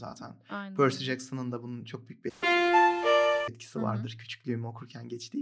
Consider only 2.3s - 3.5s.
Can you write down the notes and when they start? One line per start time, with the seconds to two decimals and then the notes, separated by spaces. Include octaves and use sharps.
2.43 F4 F5
2.73 A5
3.03 A#4 D5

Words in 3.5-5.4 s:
etkisi Hı hı. vardır. Küçüklüğümü okurken geçtiği